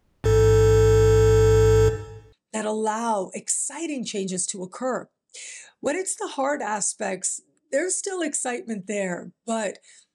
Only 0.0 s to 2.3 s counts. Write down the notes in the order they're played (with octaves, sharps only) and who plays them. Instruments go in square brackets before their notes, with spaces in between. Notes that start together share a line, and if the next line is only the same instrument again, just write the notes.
[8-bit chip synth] A1 G#2 A4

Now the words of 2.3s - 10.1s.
that allow exciting changes to occur. When it's the hard aspects, there's still excitement there, but